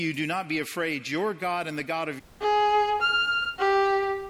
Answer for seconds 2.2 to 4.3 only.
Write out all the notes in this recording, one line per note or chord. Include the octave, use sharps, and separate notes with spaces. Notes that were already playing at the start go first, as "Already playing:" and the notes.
G#4
F6
G4